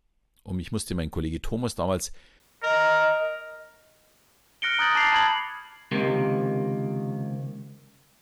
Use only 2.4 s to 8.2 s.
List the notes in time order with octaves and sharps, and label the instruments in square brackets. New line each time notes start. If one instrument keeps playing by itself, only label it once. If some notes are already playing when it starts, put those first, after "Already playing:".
[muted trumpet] A#4 [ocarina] D#5
[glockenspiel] F6 F#6 A#6 C#7 D7 G7
A#5 D#6 F#6 G6 A6 F#7
A5 D6 A6 C7 F7
A5 B5 G#6 F#7
[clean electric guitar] C#2 C3 D#3 A#3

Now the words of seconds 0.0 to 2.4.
Und ich musste meinen Kollege Thomas damals